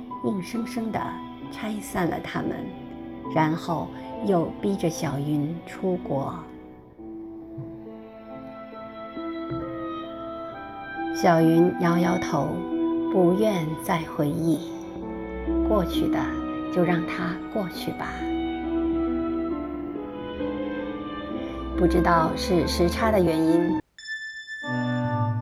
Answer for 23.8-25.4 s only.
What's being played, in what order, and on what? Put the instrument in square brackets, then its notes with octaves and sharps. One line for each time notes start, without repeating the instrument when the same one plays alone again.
[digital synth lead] A6
[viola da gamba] B2 [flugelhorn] D4
[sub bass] A2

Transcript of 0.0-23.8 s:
硬生生地拆散了他们，然后又逼着小云出国。小云摇摇头，不愿再回忆。过去的就让它过去吧。不知道是时差的原因，